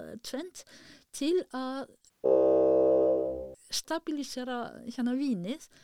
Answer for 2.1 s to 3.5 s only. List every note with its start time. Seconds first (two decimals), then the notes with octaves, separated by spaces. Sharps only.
2.24 C2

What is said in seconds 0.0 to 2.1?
tvent til að